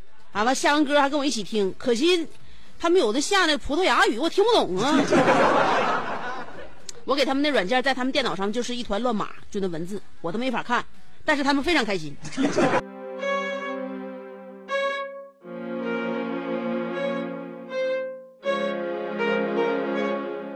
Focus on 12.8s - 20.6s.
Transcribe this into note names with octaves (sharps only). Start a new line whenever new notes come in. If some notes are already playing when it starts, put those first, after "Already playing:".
Already playing: G3 C4
C#5
C#5
F3 A#3 C#4
A#4
C#5
C5
F3 G#3 C#4 C#5
A#4
A#4
C#5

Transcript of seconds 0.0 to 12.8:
啊完下完歌还跟我一起听。可惜他们有的下那葡萄牙语，我听不懂啊。我给他们那软件在他们电脑上就是一团乱码，就那文字我都没法看，但是他们非常开心，